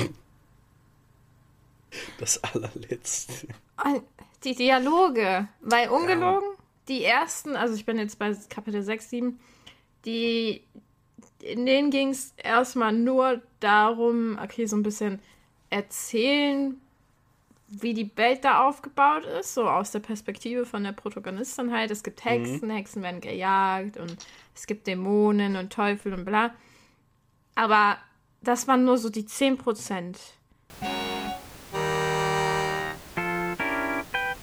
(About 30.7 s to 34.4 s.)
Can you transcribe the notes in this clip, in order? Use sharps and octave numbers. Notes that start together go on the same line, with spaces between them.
F#2 G#3 C#4 A#4 C#5 F#5
D#2 D#3 G3 A#5
F3 F4 A4
C#4 D4 E4 G4 A#4
B4 G5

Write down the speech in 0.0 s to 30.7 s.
Das allerletzte. Und die Dialoge, weil ungelogen, die ersten, also ich bin jetzt bei Kapitel 6, 7, die, in denen ging es erstmal nur darum, okay, so ein bisschen erzählen, wie die Welt da aufgebaut ist, so aus der Perspektive von der Protagonistin halt. Es gibt Hexen, Hexen werden gejagt und es gibt Dämonen und Teufel und bla. Aber das waren nur so die 10%.